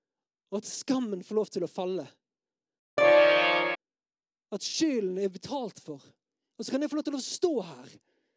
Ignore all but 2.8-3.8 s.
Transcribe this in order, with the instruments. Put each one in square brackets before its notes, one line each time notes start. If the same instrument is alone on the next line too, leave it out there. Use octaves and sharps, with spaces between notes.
[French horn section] D#3 F3 C#5 [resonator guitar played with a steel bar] D5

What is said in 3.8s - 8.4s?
At skylden er betalt for. Og så kan jeg få lov til å stå her